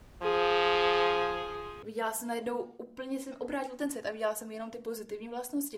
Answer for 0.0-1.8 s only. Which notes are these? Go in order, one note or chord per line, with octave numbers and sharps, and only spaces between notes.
F3 G#4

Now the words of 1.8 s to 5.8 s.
Viděla jsem najednou, úplně jsem obrátil ten svět a viděla jsem jenom ty pozitivní vlastnosti